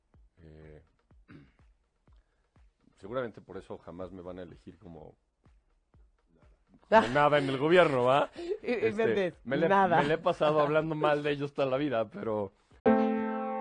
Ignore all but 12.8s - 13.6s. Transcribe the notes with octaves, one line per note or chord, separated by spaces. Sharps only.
A3 C4